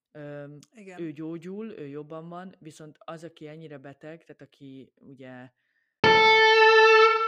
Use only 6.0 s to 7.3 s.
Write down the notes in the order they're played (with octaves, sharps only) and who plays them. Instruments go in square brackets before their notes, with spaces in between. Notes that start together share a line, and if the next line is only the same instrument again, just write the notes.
[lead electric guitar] A4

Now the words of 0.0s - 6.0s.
Igen. Ő gyógyul, ő jobban van, viszont az, aki ennyire beteg, tehát aki ugye